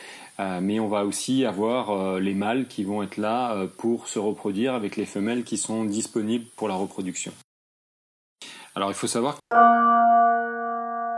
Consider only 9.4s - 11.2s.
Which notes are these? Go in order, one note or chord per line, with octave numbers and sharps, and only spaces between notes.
A#3 F#5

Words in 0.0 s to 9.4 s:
mais on va aussi avoir les mâles qui vont être là pour se reproduire avec les femelles qui sont disponibles pour la reproduction. Alors il faut savoir